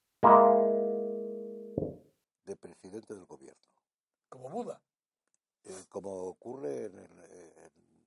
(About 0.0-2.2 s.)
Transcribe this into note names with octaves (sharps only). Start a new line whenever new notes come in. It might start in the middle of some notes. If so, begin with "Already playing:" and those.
G#3 A#3 E4 F4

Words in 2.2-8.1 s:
de presidente del gobierno. ¿Como Buda? Eh, como ocurre en